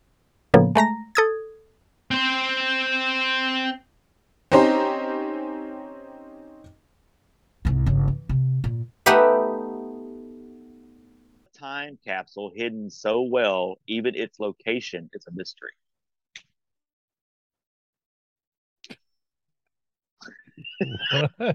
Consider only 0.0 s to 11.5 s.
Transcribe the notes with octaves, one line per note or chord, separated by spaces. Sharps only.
A2 C#3 F3 A#3 B3
G#3 A3 A#5 A#6
A4 D#6 G#6
C4 C5
C4 C#4 D#4 G4 C5
C2 G#2
G1 C#3
E3
C3
A#2
A3 B3 D#4 G4 B4 E5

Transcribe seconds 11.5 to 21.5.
time capsule hidden so well, even its location is a mystery.